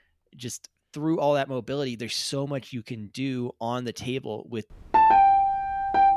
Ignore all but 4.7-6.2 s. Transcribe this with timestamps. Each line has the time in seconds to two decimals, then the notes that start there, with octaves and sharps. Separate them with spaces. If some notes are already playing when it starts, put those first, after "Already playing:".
4.94 A5
5.10 G5
5.94 G5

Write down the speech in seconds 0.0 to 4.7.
Just through all that mobility, there's so much you can do on the table with